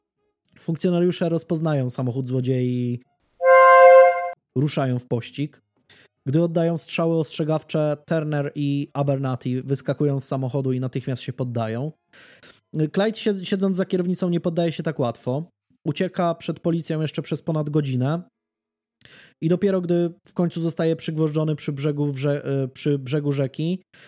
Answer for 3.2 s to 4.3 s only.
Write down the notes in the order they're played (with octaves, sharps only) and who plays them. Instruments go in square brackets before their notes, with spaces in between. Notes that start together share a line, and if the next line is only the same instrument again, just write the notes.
[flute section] C5 F5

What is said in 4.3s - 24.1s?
ruszają w pościg. Gdy oddają strzały ostrzegawcze, Turner i Abernathy wyskakują z samochodu i natychmiast się poddają. Clyde sied- siedząc za kierownicą nie poddaje się tak łatwo. Ucieka przed policją jeszcze przez ponad godzinę. I dopiero gdy w końcu zostaje przygwożdżony przy brzegu, e, przy brzegu rzeki,